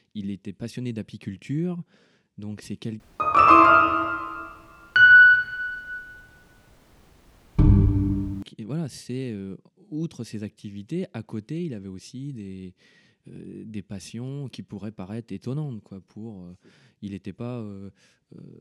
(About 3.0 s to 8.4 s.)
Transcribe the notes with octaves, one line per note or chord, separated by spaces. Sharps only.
D#6
D6 E6 E7
E4 C6 D6 D#6
F6
F#6
G2 D#4